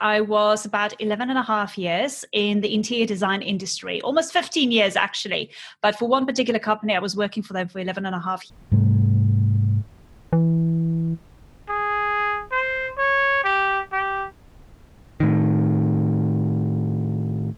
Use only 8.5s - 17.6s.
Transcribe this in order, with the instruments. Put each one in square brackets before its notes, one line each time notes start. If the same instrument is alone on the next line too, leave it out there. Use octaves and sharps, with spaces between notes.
[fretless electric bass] G#2 C3 G3 A3
[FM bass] E3
[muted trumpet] G#4
C5
C#5
G4
G4
[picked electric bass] A2 D#3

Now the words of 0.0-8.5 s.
I was about 11 and a half years in the interior design industry, almost 15 years actually. But for one particular company, I was working for them for 11 and a half